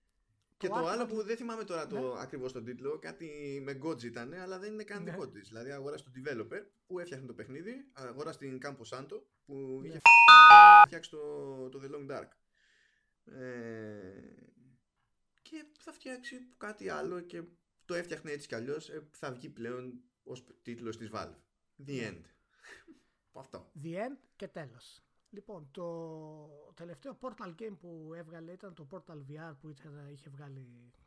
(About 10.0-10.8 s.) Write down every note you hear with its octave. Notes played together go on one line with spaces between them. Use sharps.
A#5 D#7
D#6 F#6
G#5